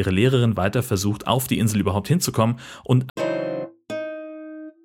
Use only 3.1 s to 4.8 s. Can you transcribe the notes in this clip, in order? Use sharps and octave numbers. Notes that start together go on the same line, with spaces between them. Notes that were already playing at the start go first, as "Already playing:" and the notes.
C#3 E3 F#3 D4 D#4 C5
D#4